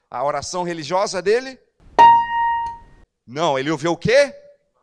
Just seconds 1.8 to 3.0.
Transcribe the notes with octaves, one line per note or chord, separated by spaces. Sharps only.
A#5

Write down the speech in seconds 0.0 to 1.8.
A oração religiosa dele?